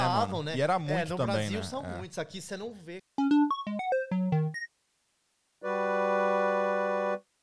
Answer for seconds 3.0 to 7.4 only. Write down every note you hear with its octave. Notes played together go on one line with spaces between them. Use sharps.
C#4
D4
C#6
G#3
F#5
C5
F#3
D#3
A#6
G3 F#4 B4 D5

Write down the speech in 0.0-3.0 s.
matavam, mano? né? E era É, muito no também, Brasil né? são É. muitos. Aqui você não vê